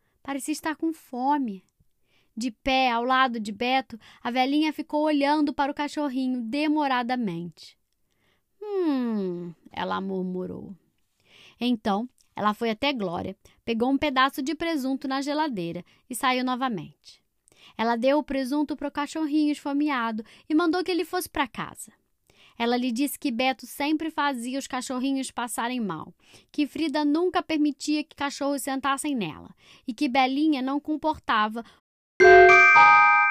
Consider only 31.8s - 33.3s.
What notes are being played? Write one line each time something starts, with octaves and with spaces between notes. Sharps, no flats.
F#4 G#4 F5 G6 C7
D6 D#6 G6 C7 D7
G#5 A#5 D#6